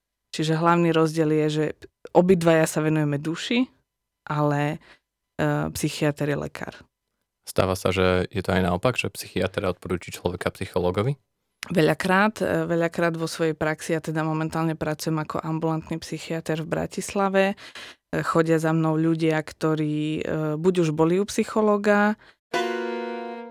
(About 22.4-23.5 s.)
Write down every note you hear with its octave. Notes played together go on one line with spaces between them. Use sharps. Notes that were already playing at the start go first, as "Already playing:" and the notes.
A#3 F4 F#4 B4